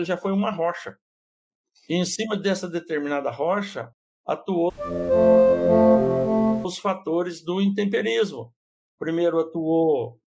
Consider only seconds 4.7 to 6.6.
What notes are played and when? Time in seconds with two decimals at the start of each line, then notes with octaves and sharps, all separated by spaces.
4.80 F2 D5
5.08 F3 A3 C5
5.37 F2
5.65 F3 A3
5.94 C3
6.22 A3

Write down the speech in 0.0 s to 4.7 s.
já foi uma rocha. E em cima dessa determinada rocha, atuou